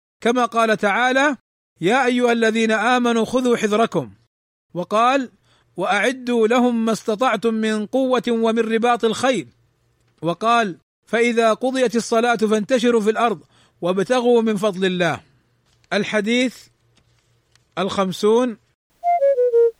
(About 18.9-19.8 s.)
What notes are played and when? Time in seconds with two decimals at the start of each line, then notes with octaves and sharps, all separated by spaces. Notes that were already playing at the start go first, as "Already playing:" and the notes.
19.04 F5
19.20 C#5
19.36 B4
19.52 A#4